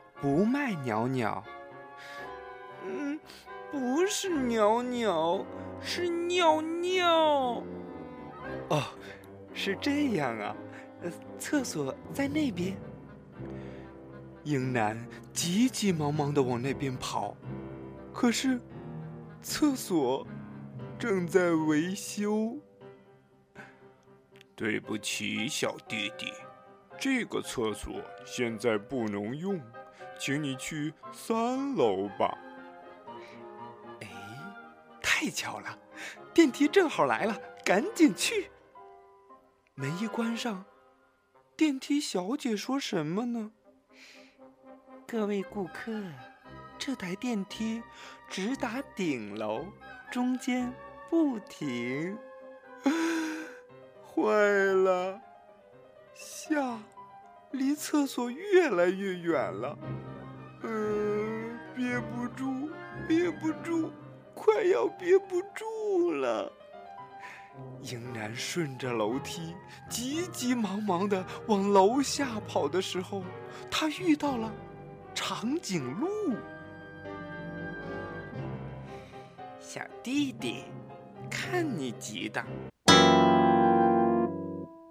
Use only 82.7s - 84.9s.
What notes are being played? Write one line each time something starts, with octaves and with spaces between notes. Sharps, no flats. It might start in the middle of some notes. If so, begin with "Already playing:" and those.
F#2 E3 A#3 E4 F4 G5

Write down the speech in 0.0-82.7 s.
不卖鸟鸟，嗯，不是鸟鸟，是尿尿。哦，是这样啊，呃，厕所在那边。英男急急忙忙的往那边跑，可是厕所正在维修。对不起，小弟弟，这个厕所现在不能用。请你去三楼吧。哎，太巧了，电梯正好来了，赶紧去。门一关上，电梯小姐说什么呢？各位顾客，这台电梯直达顶楼，中间不停。坏了，下。离厕所越来越远了，嗯，憋不住，憋不住，快要憋不住了。英男顺着楼梯急急忙忙的往楼下跑的时候，他遇到了长颈鹿。小弟弟，看你急的，